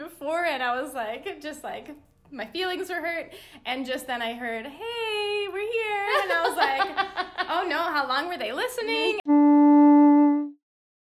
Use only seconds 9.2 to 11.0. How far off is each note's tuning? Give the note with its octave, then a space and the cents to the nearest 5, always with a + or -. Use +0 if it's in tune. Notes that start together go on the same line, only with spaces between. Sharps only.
D4 -10